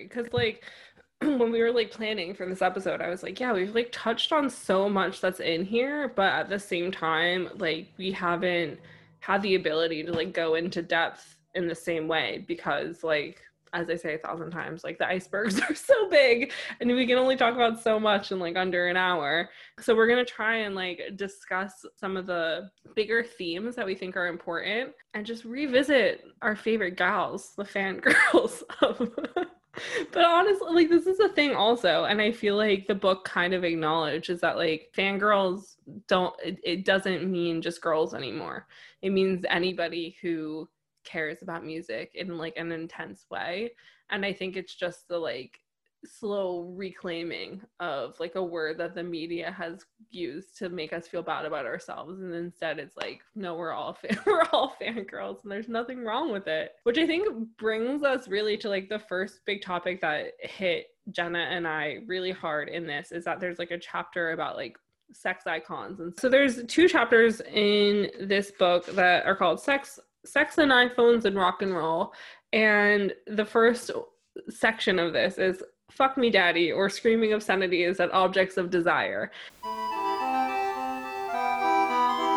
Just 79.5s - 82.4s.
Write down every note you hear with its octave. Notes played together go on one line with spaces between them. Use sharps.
A3 B5
B5
E4 G4 A5
B5
C4 A5
G5
G4 A5
C4
G4
F5
B3 G5
E4 G4
B3 B5
C6
E4 G4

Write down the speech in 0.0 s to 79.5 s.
Because like when we were like planning for this episode, I was like, yeah, we've like touched on so much that's in here, but at the same time, like we haven't had the ability to like go into depth in the same way because like as I say a thousand times, like the icebergs are so big and we can only talk about so much in like under an hour. So we're going to try and like discuss some of the bigger themes that we think are important and just revisit our favorite gals, the fangirls of but honestly, like this is a thing also, and I feel like the book kind of acknowledges that like fangirls don't it, it doesn't mean just girls anymore. It means anybody who cares about music in like an intense way. And I think it's just the like slow reclaiming of like a word that the media has used to make us feel bad about ourselves. And instead it's like no we're all fan- we're all fangirls and there's nothing wrong with it. Which i think brings us really to like the first big topic that hit jenna and i really hard in this is that there's like a chapter about like sex icons. And so there's two chapters in this book that are called sex sex and iphones and rock and roll. And the first section of this is fuck me daddy or screaming obscenities at objects of desire.